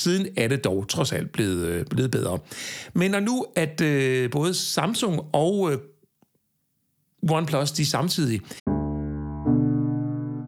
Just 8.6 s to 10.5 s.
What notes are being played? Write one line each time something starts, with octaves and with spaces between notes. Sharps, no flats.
D2
B2 D3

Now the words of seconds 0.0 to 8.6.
Siden er det dog trods alt blevet, øh, blevet bedre. Men når nu, at øh, både Samsung og øh, OnePlus de samtidig